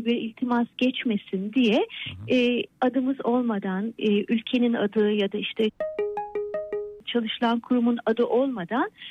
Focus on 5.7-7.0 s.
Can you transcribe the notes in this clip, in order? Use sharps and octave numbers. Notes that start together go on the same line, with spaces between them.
D#5
G#4
G#5
G#4
D#5
G#4